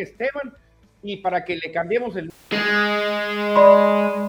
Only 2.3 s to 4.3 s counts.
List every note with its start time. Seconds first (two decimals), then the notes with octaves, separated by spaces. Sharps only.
2.53 G#3
3.56 D5 B5 C6